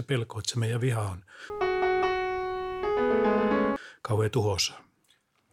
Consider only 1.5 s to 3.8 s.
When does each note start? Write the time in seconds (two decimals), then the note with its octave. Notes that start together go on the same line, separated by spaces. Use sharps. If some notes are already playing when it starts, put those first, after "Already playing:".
Already playing: G#4
1.61 F#4
1.82 F#4
2.03 F#4
2.83 G#4
2.97 B3
3.10 A3
3.24 G#3
3.38 A3
3.51 C#4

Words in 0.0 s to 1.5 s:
pelko, että se meidän viha on